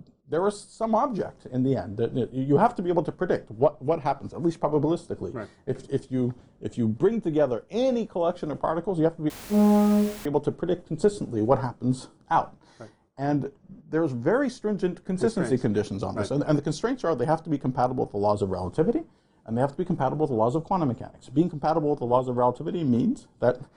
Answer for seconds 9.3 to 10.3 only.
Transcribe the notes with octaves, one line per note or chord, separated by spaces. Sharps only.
G#3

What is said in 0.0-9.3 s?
there is some object in the end. that You have to be able to predict what, what happens, at least probabilistically. Right. If, if, you, if you bring together any collection of particles, you have to be